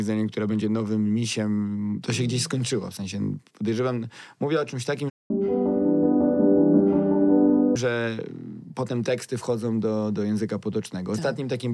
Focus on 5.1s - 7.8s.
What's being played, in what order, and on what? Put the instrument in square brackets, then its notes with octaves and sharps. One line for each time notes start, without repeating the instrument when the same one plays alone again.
[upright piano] G3
B3
D4
E3
B3
D4
G3
E3
G3
D4
D4
B3
B3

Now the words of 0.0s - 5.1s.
zdaniem, która będzie nowym misiem, to się gdzieś skończyło. W sensie podejrzewam, mówię o czymś takim,